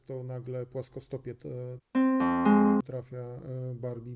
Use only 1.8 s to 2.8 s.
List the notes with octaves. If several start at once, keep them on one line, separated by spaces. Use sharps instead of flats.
C4
F2
G#3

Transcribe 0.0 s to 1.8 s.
to nagle płaskostopie e,